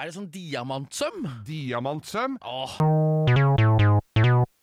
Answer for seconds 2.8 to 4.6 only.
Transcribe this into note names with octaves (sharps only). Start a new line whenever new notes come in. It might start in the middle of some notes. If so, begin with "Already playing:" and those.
Already playing: D#3
B2
C#3
A2
G#2
A2
B2